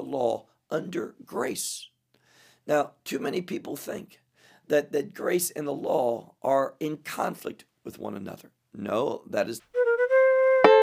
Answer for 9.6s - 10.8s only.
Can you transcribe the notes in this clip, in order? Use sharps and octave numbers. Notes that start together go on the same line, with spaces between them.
B4
A#4
B4
C5
A4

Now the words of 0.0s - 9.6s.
law under grace. Now, too many people think that, that grace and the law are in conflict with one another. No, that is